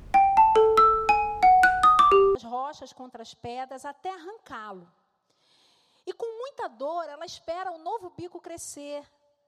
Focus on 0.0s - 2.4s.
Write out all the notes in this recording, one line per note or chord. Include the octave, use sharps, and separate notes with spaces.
G5
A5
A4
E6
G#5
F#5
F#6
D#6
D6
G4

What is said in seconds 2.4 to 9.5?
as rochas, contra as pedras, até arrancá-lo. E com muita dor, ela espera o novo bico crescer,